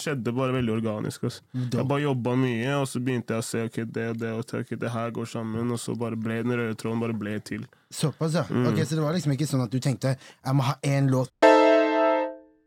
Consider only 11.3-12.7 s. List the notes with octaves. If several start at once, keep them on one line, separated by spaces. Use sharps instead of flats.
D#4 A4 C5 E5 A5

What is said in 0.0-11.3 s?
skjedde bare veldig organisk. Altså. Jeg bare jobba mye, og så begynte jeg å se ok, det og det, og det, ok, det her går sammen, og så bare ble den røde tråden bare ble til. Såpass, ja. Ok, Så det var liksom ikke sånn at du tenkte jeg må ha én låt